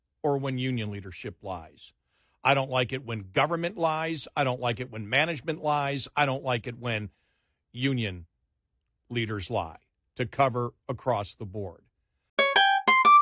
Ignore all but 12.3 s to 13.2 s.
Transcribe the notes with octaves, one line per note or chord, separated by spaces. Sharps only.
C#5
G5 G#5
C6
D6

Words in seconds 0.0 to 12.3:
or when union leadership lies. I don't like it when government lies. I don't like it when management lies. I don't like it when union leaders lie to cover across the board.